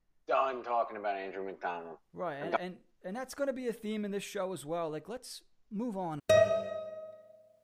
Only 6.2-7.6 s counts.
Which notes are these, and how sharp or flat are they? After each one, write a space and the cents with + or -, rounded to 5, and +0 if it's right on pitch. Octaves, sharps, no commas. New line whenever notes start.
D#5 +25